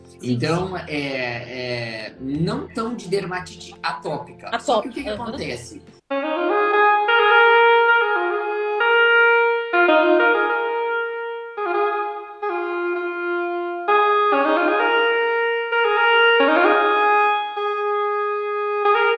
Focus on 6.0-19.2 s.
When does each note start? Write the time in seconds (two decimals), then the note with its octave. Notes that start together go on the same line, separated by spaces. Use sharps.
6.11 C#4
6.24 D#4
6.37 F4
6.50 G#4
6.73 G#4
7.08 A#4
7.20 G#4
7.31 A#4
7.88 A#4
8.02 G#4
8.16 F4
8.30 G#4
8.80 A#4
9.73 F4
9.88 D#4
10.04 F4
10.19 A#4
10.34 G#4
10.49 A#4
11.57 G#4
11.66 F4
11.74 G#4
12.42 G#4
12.50 F4
12.96 F4
13.88 G#4
14.33 C#4
14.45 D#4
14.57 F4
14.68 G#4
14.80 A#4
15.72 A#4
15.85 G#4
15.97 A#4
16.39 C#4
16.48 D#4
16.57 F4
16.65 G#4
17.57 G#4
18.85 G#4
18.95 A#4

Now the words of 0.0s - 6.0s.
Então, é, é, não tão de dermatite atópica. atópica. Só que o que, que acontece?